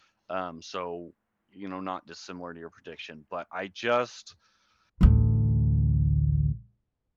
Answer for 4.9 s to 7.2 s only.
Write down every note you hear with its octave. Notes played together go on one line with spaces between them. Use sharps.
A1 D2